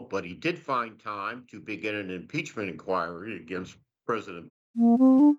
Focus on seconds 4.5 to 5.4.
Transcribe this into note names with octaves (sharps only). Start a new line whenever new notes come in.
A#3
C4
D4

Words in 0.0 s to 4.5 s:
but he did find time to begin an impeachment inquiry against President